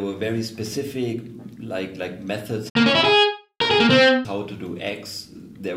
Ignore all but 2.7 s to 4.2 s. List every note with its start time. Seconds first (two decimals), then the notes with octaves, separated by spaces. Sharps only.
2.76 A#3
2.86 C#4
2.95 E4
3.05 G#4
3.61 A#4
3.71 G#4
3.80 A#3
3.90 C4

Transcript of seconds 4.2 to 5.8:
how to do X. There